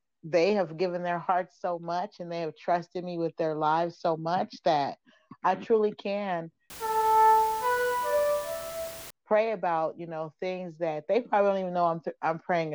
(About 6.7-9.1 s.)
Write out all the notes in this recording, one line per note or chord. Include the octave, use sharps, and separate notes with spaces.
A4
B4
D5
E5